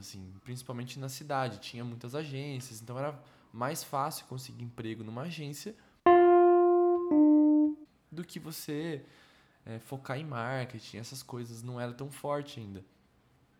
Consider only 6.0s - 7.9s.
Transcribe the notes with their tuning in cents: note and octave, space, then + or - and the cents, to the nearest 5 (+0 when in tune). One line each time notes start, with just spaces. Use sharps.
F4 +10
D4 +45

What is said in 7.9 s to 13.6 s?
do que você é, focar em marketing, essas coisas não era tão forte ainda.